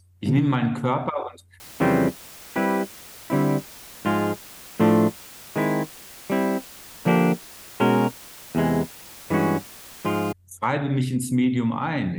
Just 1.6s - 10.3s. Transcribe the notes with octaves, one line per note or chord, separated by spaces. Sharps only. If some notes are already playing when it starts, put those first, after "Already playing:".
F2 C#3 E3 G3 C4
G3 C4 E4 G4 B4
D3 G3 C4 E4
G#2 F3 G#3 F4
A2 F3 A3 D4 F4
D#3 G#3 C4 E4
G3 C4 E4
D3 F3 A#3 D4 G4
B2 G#3 C#4 F#4 A#4
E2 C3 E3 G#3
G2 E3 G#3 C#4 F#4
G#2 F3 G#3 F4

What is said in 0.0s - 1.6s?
Ich nehme meinen Körper und